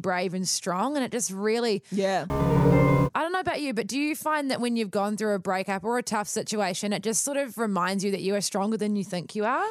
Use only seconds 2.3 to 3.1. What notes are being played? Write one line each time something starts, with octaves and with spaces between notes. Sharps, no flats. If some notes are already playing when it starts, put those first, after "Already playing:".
Already playing: C#2
F3 B4
A#4
E1 B4
G3 C5
B4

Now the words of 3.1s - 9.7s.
I don't know about you, but do you find that when you've gone through a breakup or a tough situation, it just sort of reminds you that you are stronger than you think you are?